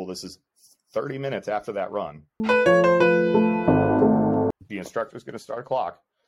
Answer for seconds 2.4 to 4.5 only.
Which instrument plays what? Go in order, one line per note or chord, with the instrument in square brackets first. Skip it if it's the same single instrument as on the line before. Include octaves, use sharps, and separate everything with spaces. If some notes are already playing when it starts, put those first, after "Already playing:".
Already playing: [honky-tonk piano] A3
[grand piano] B4
[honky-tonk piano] F3 [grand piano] C#5
[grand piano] C5
[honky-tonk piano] F3 [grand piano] B4
[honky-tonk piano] A3
G#1
A3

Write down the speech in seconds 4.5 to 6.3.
The instructor's going to start a clock